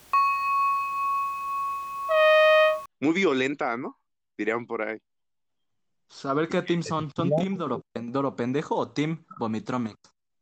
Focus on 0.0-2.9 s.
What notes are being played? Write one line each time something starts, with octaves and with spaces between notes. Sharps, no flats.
C#6
D#5